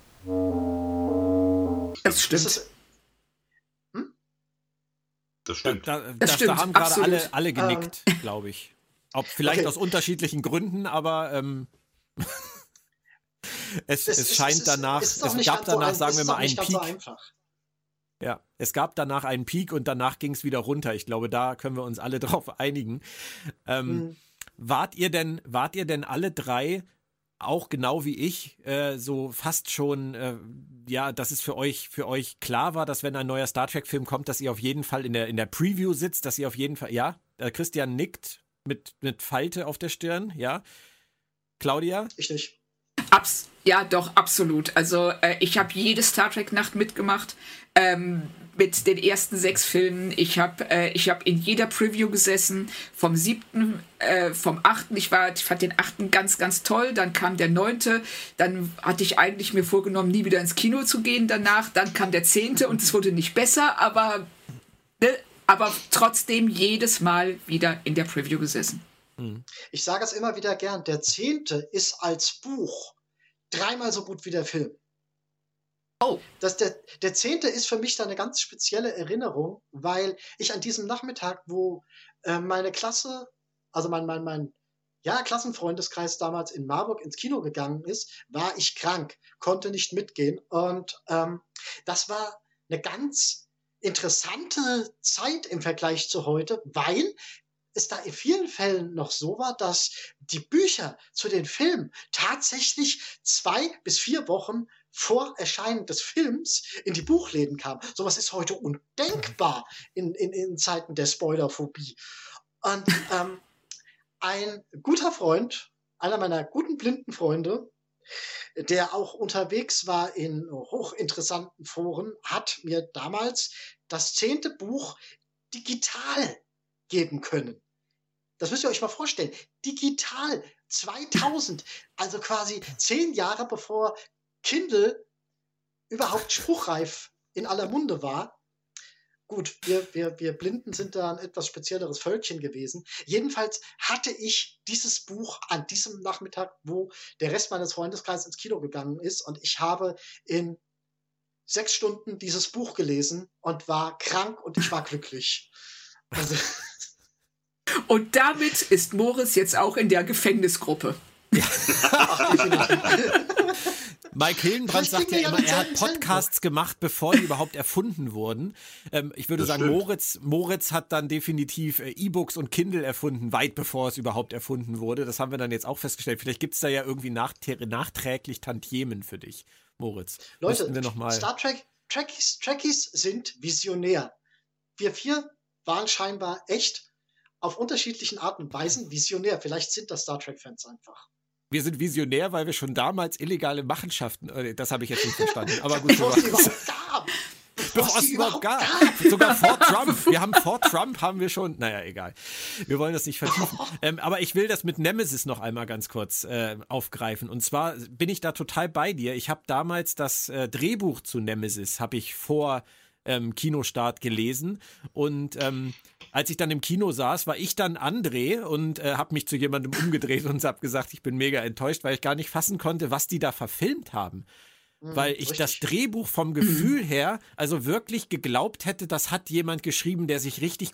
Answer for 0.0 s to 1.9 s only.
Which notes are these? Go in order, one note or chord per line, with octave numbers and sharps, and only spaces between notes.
F#2
F2
F#2
F2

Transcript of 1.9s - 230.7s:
Das stimmt. Das, ist, hm? das stimmt. Da, da, das, das stimmt. da haben gerade alle, alle genickt, ähm, glaube ich. Ob vielleicht okay. aus unterschiedlichen Gründen, aber ähm, es, es, es, scheint danach, es, gab danach, so sagen wir mal, einen Peak. So ja, es gab danach einen Peak und danach ging es wieder runter. Ich glaube, da können wir uns alle drauf einigen. Ähm, mhm. Wart ihr denn, wart ihr denn alle drei auch genau wie ich äh, so fast schon, äh, ja, dass es für euch für euch klar war, dass wenn ein neuer Star Trek Film kommt, dass ihr auf jeden Fall in der in der Preview sitzt, dass ihr auf jeden Fall, ja, äh, Christian nickt mit mit Falte auf der Stirn, ja. Claudia? Ich nicht. Abs ja, doch, absolut. Also äh, ich habe jede Star Trek-Nacht mitgemacht. Ähm, mit den ersten sechs Filmen. Ich habe äh, hab in jeder Preview gesessen, vom siebten, äh, vom achten. Ich, war, ich fand den achten ganz, ganz toll. Dann kam der neunte. Dann hatte ich eigentlich mir vorgenommen, nie wieder ins Kino zu gehen danach. Dann kam der zehnte und es wurde nicht besser, aber, ne, aber trotzdem jedes Mal wieder in der Preview gesessen. Ich sage es immer wieder gern, der zehnte ist als Buch dreimal so gut wie der Film. Oh. Das, der, der zehnte ist für mich da eine ganz spezielle Erinnerung, weil ich an diesem Nachmittag, wo äh, meine Klasse, also mein, mein, mein ja, Klassenfreundeskreis damals in Marburg ins Kino gegangen ist, war ich krank, konnte nicht mitgehen. Und ähm, das war eine ganz interessante Zeit im Vergleich zu heute, weil es da in vielen Fällen noch so war, dass die Bücher zu den Filmen tatsächlich zwei bis vier Wochen vor Erscheinen des Films in die Buchläden kam. Sowas ist heute undenkbar in, in, in Zeiten der Spoilerphobie. Und ähm, ein guter Freund, einer meiner guten blinden Freunde, der auch unterwegs war in hochinteressanten Foren, hat mir damals das zehnte Buch digital geben können. Das müsst ihr euch mal vorstellen. Digital 2000, also quasi zehn Jahre bevor Kindle überhaupt spruchreif in aller Munde war. Gut, wir, wir, wir Blinden sind da ein etwas spezielleres Völkchen gewesen. Jedenfalls hatte ich dieses Buch an diesem Nachmittag, wo der Rest meines Freundeskreises ins Kino gegangen ist und ich habe in sechs Stunden dieses Buch gelesen und war krank und ich war glücklich. Also, Und damit ist Moritz jetzt auch in der Gefängnisgruppe. Mike Hillenbrand sagt ja immer, er hat Podcasts gemacht, bevor die überhaupt erfunden wurden. Ähm, ich würde Das sagen, stimmt. Moritz, Moritz hat dann definitiv äh, E-Books und Kindle erfunden, weit bevor es überhaupt erfunden wurde. Das haben wir dann jetzt auch festgestellt. Vielleicht gibt es da ja irgendwie nacht- nachträglich Tantiemen für dich, Moritz. Leute, wir noch mal Star Trek, Trekkies, Trekkies sind visionär. Wir vier waren scheinbar echt auf unterschiedlichen Arten und Weisen visionär. Vielleicht sind das Star Trek-Fans einfach. wir sind visionär, weil wir schon damals illegale Machenschaften, äh, das habe ich jetzt nicht verstanden, aber gut, Bevor es überhaupt gab. Bevor es überhaupt gab. Sogar vor Trump. Wir haben vor Trump haben wir schon. Naja, egal. Wir wollen das nicht vertiefen. Ähm, aber ich will das mit Nemesis noch einmal ganz kurz äh, aufgreifen. Und zwar bin ich da total bei dir. Ich habe damals das äh, Drehbuch zu Nemesis habe ich vor ähm, Kinostart gelesen und ähm, als ich dann im Kino saß, war ich dann André und äh, habe mich zu jemandem umgedreht und habe gesagt, ich bin mega enttäuscht, weil ich gar nicht fassen konnte, was die da verfilmt haben weil ich das richtig. Drehbuch vom Gefühl her also wirklich geglaubt hätte, das hat jemand geschrieben, der sich richtig